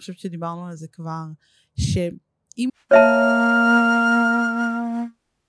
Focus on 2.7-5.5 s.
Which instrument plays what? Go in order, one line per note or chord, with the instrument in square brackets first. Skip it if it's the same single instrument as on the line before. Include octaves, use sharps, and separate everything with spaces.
[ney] A#3 [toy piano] C#5 E5 A5 [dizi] F6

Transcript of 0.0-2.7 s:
חושבת שדיברנו על זה כבר, שאם